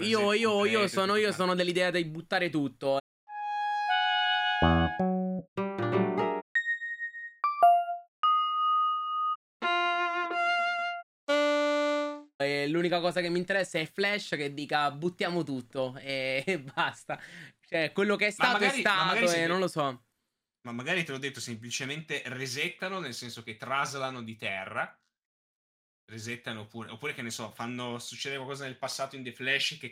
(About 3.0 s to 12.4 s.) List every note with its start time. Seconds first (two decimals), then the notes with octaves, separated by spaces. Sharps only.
3.29 G#5
3.88 F#5
4.62 E2
4.99 F#3
5.57 G3
5.78 A#2 D4
5.92 F#3 G3 A3
6.18 G#4 A#4 E5
6.55 A#6
7.44 D6
7.63 F5
8.23 D#6
9.62 F4
10.33 F5
11.29 D4